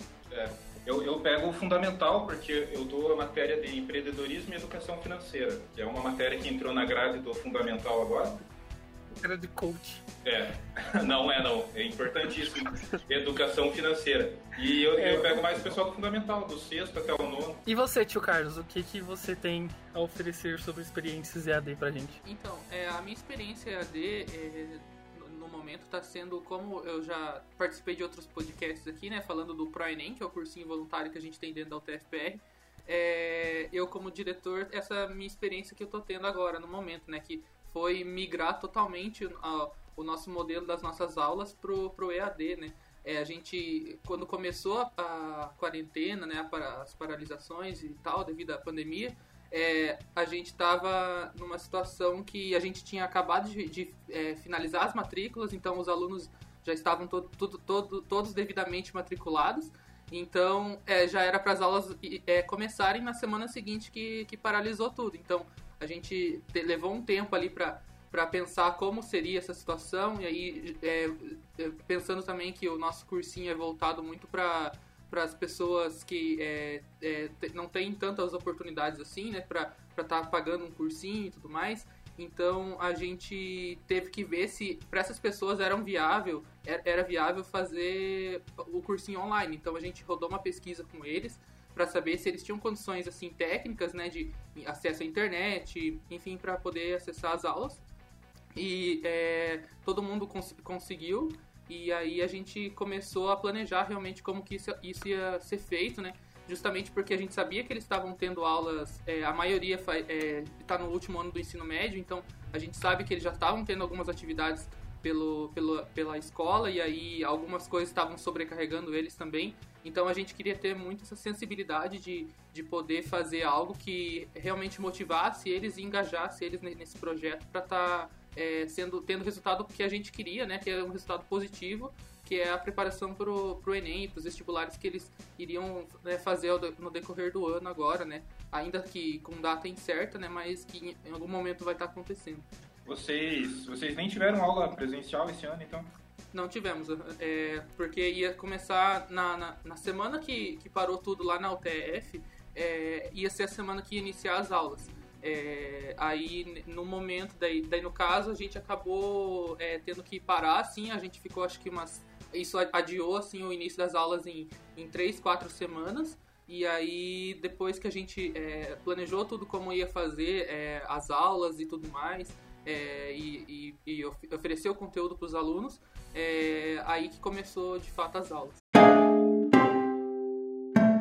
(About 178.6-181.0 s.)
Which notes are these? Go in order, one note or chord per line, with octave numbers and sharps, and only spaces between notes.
A3 D4 G#4 D#5 F5 G#5
C4 G4
A3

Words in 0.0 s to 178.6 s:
É. Eu, eu pego o fundamental porque eu dou a matéria de empreendedorismo e educação financeira, que é uma matéria que entrou na grade do fundamental agora. Era de coach. É, não é não, é importantíssimo. Educação financeira. E eu, é. eu pego mais o pessoal do fundamental, do sexto até o nono. E você, tio Carlos, o que, que você tem a oferecer sobre experiências EAD pra gente? Então, é, a minha experiência EAD é no momento está sendo, como eu já participei de outros podcasts aqui, né, falando do ProEnem, que é o cursinho voluntário que a gente tem dentro da UTFPR, é, eu como diretor, essa minha experiência que eu estou tendo agora, no momento, né, que foi migrar totalmente a, o nosso modelo das nossas aulas pro, pro EAD, né, é, a gente, quando começou a, a quarentena, né, para as paralisações e tal, devido à pandemia, é, a gente estava numa situação que a gente tinha acabado de, de é, finalizar as matrículas, então os alunos já estavam todo, todo, todo, todos devidamente matriculados. Então é, já era para as aulas é, começarem na semana seguinte que, que paralisou tudo. Então a gente te, levou um tempo ali para para pensar como seria essa situação e aí é, é, pensando também que o nosso cursinho é voltado muito para para as pessoas que é, é, não têm tantas oportunidades assim, né, para estar tá pagando um cursinho e tudo mais. Então a gente teve que ver se para essas pessoas era viável, era viável fazer o cursinho online. Então a gente rodou uma pesquisa com eles para saber se eles tinham condições assim técnicas, né, de acesso à internet, enfim, para poder acessar as aulas. E é, todo mundo cons conseguiu. E aí a gente começou a planejar realmente como que isso, isso ia ser feito, né? Justamente porque a gente sabia que eles estavam tendo aulas, é, a maioria está é, tá no último ano do ensino médio, então a gente sabe que eles já estavam tendo algumas atividades pelo, pelo, pela escola e aí algumas coisas estavam sobrecarregando eles também. Então a gente queria ter muito essa sensibilidade de, de poder fazer algo que realmente motivasse eles e engajasse eles nesse projeto para estar. Tá é, sendo tendo o resultado que a gente queria, né, que é um resultado positivo, que é a preparação para o Enem, para os vestibulares que eles iriam né, fazer no decorrer do ano agora, né, ainda que com data incerta, né, mas que em algum momento vai estar tá acontecendo. Vocês, vocês nem tiveram aula presencial esse ano, então? Não tivemos, é, porque ia começar na, na, na, semana que, que parou tudo lá na UTF, é, ia ser a semana que ia iniciar as aulas. É, aí no momento, daí, daí no caso, a gente acabou é, tendo que parar, assim, a gente ficou acho que umas. Isso adiou assim, o início das aulas em, em três, quatro semanas. E aí, depois que a gente é, planejou tudo como ia fazer, é, as aulas e tudo mais, é, e, e, e, ofereceu conteúdo para os alunos, é, aí que começou de fato as aulas.